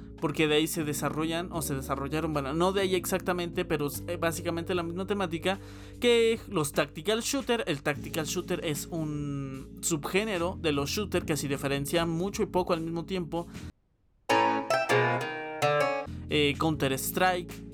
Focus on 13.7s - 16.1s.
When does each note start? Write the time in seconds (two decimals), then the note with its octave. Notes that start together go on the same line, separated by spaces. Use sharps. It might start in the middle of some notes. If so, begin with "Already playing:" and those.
14.29 A2 C#4 B4 A#5
14.70 E5 G5
14.89 B2 F3 G#3 A#3
15.21 D#3
15.62 D3
15.80 C#4